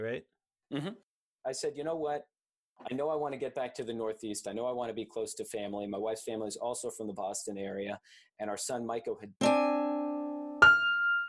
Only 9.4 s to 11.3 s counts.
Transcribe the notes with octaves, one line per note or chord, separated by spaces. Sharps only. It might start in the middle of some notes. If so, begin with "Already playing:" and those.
C4 D4 G#5
F6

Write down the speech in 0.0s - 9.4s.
right? Mm-hmm. I said, you know what? I know I want to get back to the Northeast. I know I want to be close to family. My wife's family is also from the Boston area, and our son Michael had,